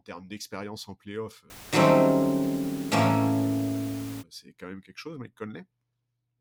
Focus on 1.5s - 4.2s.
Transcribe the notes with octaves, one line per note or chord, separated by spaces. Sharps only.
D#3 F#3 G3 A3 C4 C#4
A2 E3 A3 A#3 C#4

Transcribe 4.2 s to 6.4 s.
c'est quand même quelque chose, Mike Conley.